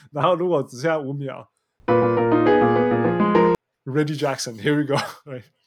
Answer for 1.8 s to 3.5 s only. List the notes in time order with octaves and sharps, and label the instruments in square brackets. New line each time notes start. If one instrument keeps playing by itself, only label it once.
[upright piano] A#2 B4
A#2
A#2 A#4
D#4 F4
B3 G#4
A#2
B3
A#2
F3
G#3
F3 A#4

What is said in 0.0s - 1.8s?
然后如果只剩下五秒